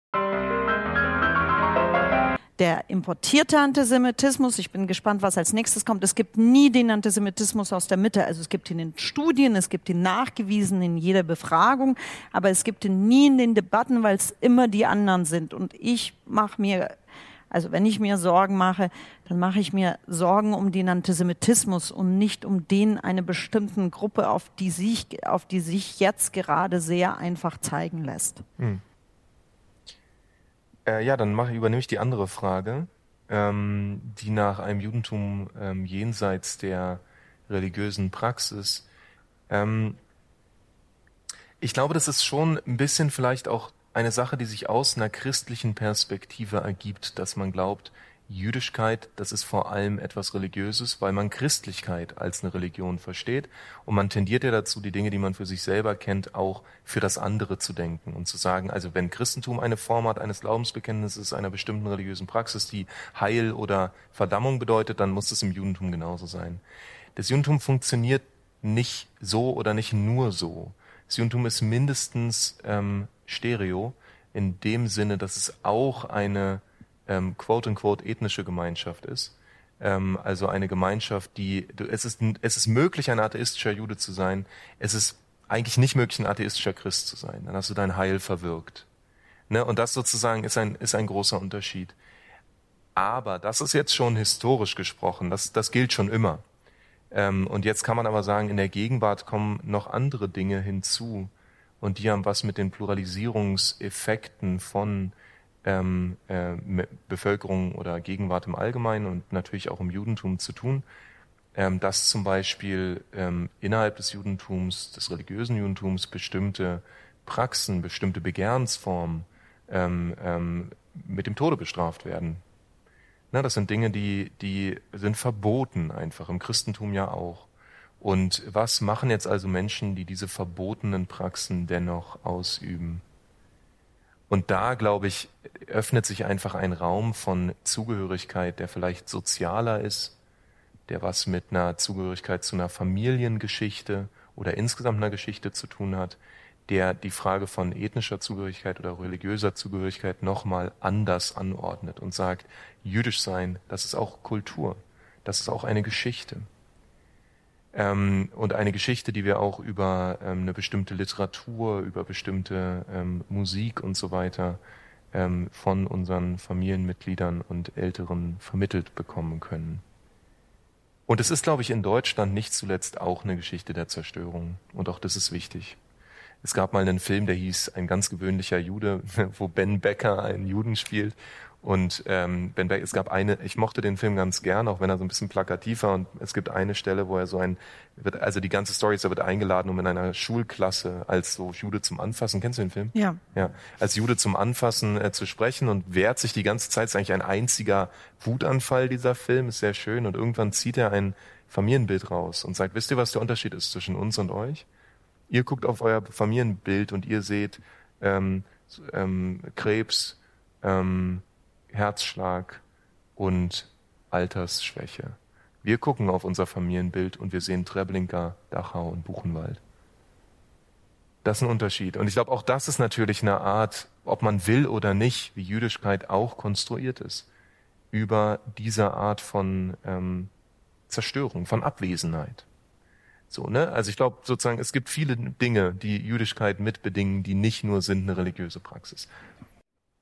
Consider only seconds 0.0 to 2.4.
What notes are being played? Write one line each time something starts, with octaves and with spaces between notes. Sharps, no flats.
G3 C6 E6
C2
A#3
G#3 E6 G6
E2
F6 G#6
C4
E3 E6 G6
C#6 F6
F1
C6 E6
G#3 A#5 C#6
F3 C5 E5
C2 C#5 F5
C4 E5 G5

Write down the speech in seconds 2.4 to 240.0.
der importierte Antisemitismus. Ich bin gespannt, was als nächstes kommt. Es gibt nie den Antisemitismus aus der Mitte. Also es gibt ihn in Studien, es gibt ihn nachgewiesen in jeder Befragung, aber es gibt ihn nie in den Debatten, weil es immer die anderen sind. Und ich mache mir, also wenn ich mir Sorgen mache, dann mache ich mir Sorgen um den Antisemitismus und nicht um den einer bestimmten Gruppe, auf die sich, auf die sich jetzt gerade sehr einfach zeigen lässt. Hm. Äh, ja, dann mache, übernehme ich die andere Frage, ähm, die nach einem Judentum ähm, jenseits der religiösen Praxis. Ähm, ich glaube, das ist schon ein bisschen vielleicht auch eine Sache, die sich aus einer christlichen Perspektive ergibt, dass man glaubt, Jüdischkeit, das ist vor allem etwas Religiöses, weil man Christlichkeit als eine Religion versteht und man tendiert ja dazu, die Dinge, die man für sich selber kennt, auch für das andere zu denken und zu sagen, also wenn Christentum eine Form hat eines Glaubensbekenntnisses, einer bestimmten religiösen Praxis, die Heil oder Verdammung bedeutet, dann muss es im Judentum genauso sein. Das Judentum funktioniert nicht so oder nicht nur so. Das Judentum ist mindestens ähm, stereo in dem Sinne, dass es auch eine ähm, quote-unquote ethnische Gemeinschaft ist. Ähm, also eine Gemeinschaft, die, es ist, es ist möglich, ein atheistischer Jude zu sein. Es ist eigentlich nicht möglich, ein atheistischer Christ zu sein. Dann hast du dein Heil verwirkt. Ne? Und das sozusagen ist ein, ist ein großer Unterschied. Aber das ist jetzt schon historisch gesprochen. Das, das gilt schon immer. Ähm, und jetzt kann man aber sagen, in der Gegenwart kommen noch andere Dinge hinzu. Und die haben was mit den Pluralisierungseffekten von ähm, äh, Bevölkerung oder Gegenwart im Allgemeinen und natürlich auch im Judentum zu tun, ähm, dass zum Beispiel ähm, innerhalb des Judentums, des religiösen Judentums bestimmte Praxen, bestimmte Begehrensformen ähm, ähm, mit dem Tode bestraft werden. Na, das sind Dinge, die, die sind verboten einfach, im Christentum ja auch. Und was machen jetzt also Menschen, die diese verbotenen Praxen dennoch ausüben? Und da, glaube ich, öffnet sich einfach ein Raum von Zugehörigkeit, der vielleicht sozialer ist, der was mit einer Zugehörigkeit zu einer Familiengeschichte oder insgesamt einer Geschichte zu tun hat, der die Frage von ethnischer Zugehörigkeit oder religiöser Zugehörigkeit nochmal anders anordnet und sagt, jüdisch sein, das ist auch Kultur, das ist auch eine Geschichte ähm, und eine Geschichte, die wir auch über ähm, eine bestimmte Literatur, über bestimmte ähm, Musik und so weiter ähm, von unseren Familienmitgliedern und Älteren vermittelt bekommen können. Und es ist, glaube ich, in Deutschland nicht zuletzt auch eine Geschichte der Zerstörung. Und auch das ist wichtig. Es gab mal einen Film, der hieß Ein ganz gewöhnlicher Jude, wo Ben Becker einen Juden spielt. Und ähm, Ben Beck, es gab eine, ich mochte den Film ganz gern, auch wenn er so ein bisschen plakativ war. Und es gibt eine Stelle, wo er so ein, wird, also die ganze Story ist, er wird eingeladen, um in einer Schulklasse als so Jude zum Anfassen, kennst du den Film? Ja. Ja, als Jude zum Anfassen äh, zu sprechen und wehrt sich die ganze Zeit. ist eigentlich ein einziger Wutanfall dieser Film, ist sehr schön. Und irgendwann zieht er ein Familienbild raus und sagt, wisst ihr, was der Unterschied ist zwischen uns und euch? Ihr guckt auf euer Familienbild und ihr seht ähm, ähm, Krebs, ähm, Herzschlag und Altersschwäche. Wir gucken auf unser Familienbild und wir sehen Treblinka, Dachau und Buchenwald. Das ist ein Unterschied. Und ich glaube, auch das ist natürlich eine Art, ob man will oder nicht, wie Jüdischkeit auch konstruiert ist. über diese Art von ähm, Zerstörung, von Abwesenheit. So, ne? Also ich glaube sozusagen, es gibt viele Dinge, die Jüdischkeit mitbedingen, die nicht nur sind eine religiöse Praxis.